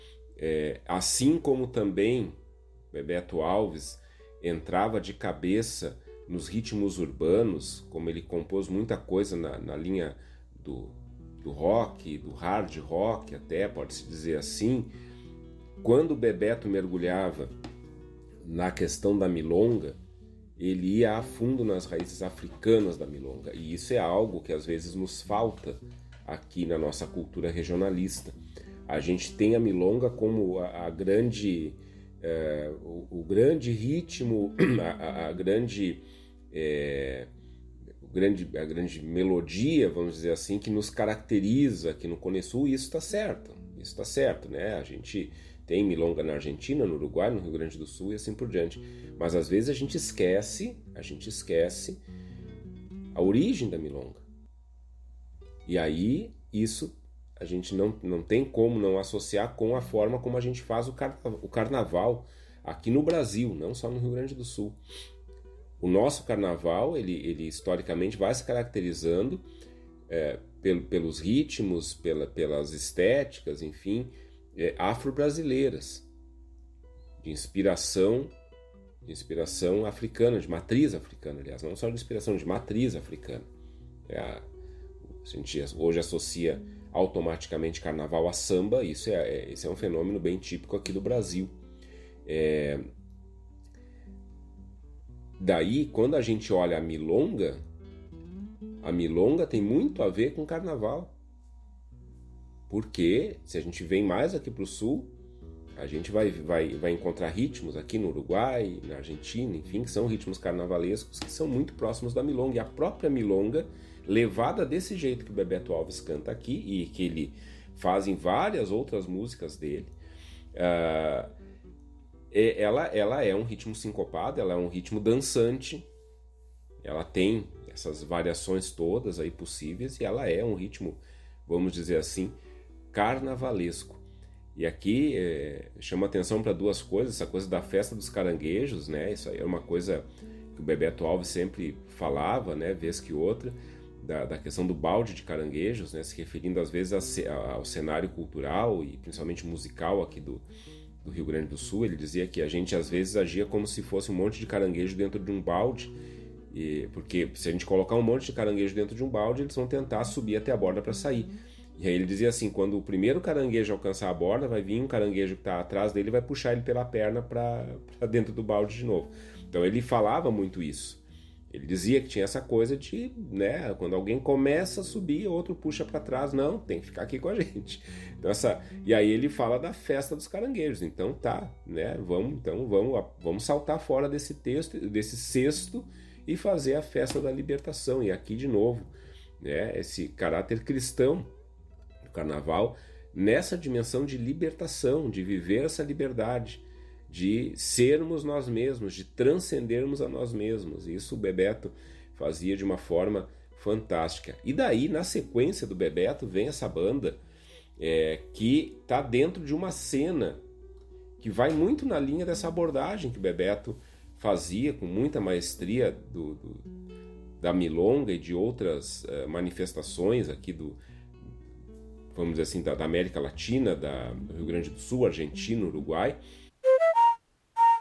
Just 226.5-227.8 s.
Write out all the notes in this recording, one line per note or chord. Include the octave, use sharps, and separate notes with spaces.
C5
E5
A#5
A#5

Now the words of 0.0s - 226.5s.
é, assim como também Bebeto Alves entrava de cabeça nos ritmos urbanos, como ele compôs muita coisa na, na linha do, do rock, do hard rock até, pode-se dizer assim, quando o Bebeto mergulhava na questão da milonga, ele ia a fundo nas raízes africanas da milonga. E isso é algo que às vezes nos falta aqui na nossa cultura regionalista. A gente tem a milonga como a, a grande, é, o, o, grande ritmo, a, a grande, é, o grande, a grande melodia, vamos dizer assim, que nos caracteriza aqui no Cone Sul. E isso está certo. Isso está certo, né? A gente tem milonga na Argentina, no Uruguai, no Rio Grande do Sul e assim por diante. Mas às vezes a gente esquece, a gente esquece a origem da milonga. E aí isso a gente não, não tem como não associar com a forma como a gente faz o, car o carnaval aqui no Brasil, não só no Rio Grande do Sul. O nosso carnaval, ele, ele historicamente vai se caracterizando é, pelos ritmos, pela, pelas estéticas, enfim, é, afro-brasileiras, de inspiração, de inspiração africana, de matriz africana, aliás, não só de inspiração, de matriz africana. É a, a gente hoje associa automaticamente carnaval a samba, isso é, é, esse é um fenômeno bem típico aqui do Brasil. É, daí, quando a gente olha a milonga, a milonga tem muito a ver com carnaval. Porque se a gente vem mais aqui para o sul, a gente vai, vai, vai encontrar ritmos aqui no Uruguai, na Argentina, enfim, que são ritmos carnavalescos que são muito próximos da milonga. E a própria milonga, levada desse jeito que o Bebeto Alves canta aqui e que ele faz em várias outras músicas dele, uh, ela, ela é um ritmo sincopado, ela é um ritmo dançante, ela tem essas variações todas aí possíveis e ela é um ritmo, vamos dizer assim, carnavalesco. E aqui é, chama atenção para duas coisas, essa coisa da festa dos caranguejos, né? Isso aí é uma coisa que o Bebeto Alves sempre falava, né? Vez que outra, da, da questão do balde de caranguejos, né? Se referindo às vezes ao cenário cultural e principalmente musical aqui do, do Rio Grande do Sul. Ele dizia que a gente às vezes agia como se fosse um monte de caranguejo dentro de um balde, e, porque se a gente colocar um monte de caranguejo dentro de um balde, eles vão tentar subir até a borda para sair. E aí ele dizia assim: quando o primeiro caranguejo alcançar a borda, vai vir um caranguejo que está atrás dele vai puxar ele pela perna para dentro do balde de novo. Então ele falava muito isso. Ele dizia que tinha essa coisa de, né, quando alguém começa a subir, outro puxa para trás, não, tem que ficar aqui com a gente. Então essa, e aí ele fala da festa dos caranguejos. Então tá, né, vamos, então vamos, vamos saltar fora desse texto, desse cesto e fazer a festa da libertação. E aqui de novo, né, esse caráter cristão carnaval nessa dimensão de libertação, de viver essa liberdade, de sermos nós mesmos, de transcendermos a nós mesmos. Isso o Bebeto fazia de uma forma fantástica. E daí, na sequência do Bebeto, vem essa banda é, que está dentro de uma cena que vai muito na linha dessa abordagem que o Bebeto fazia com muita maestria do, do da milonga e de outras uh, manifestações aqui do, vamos dizer assim, da, da América Latina, da, do Rio Grande do Sul, Argentina, Uruguai.